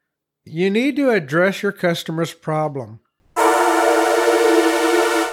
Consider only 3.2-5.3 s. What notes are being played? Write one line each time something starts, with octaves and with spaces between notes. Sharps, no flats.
E4 F4 A4 A#4 D5 F#5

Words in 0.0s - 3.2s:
You need to address your customer's problem.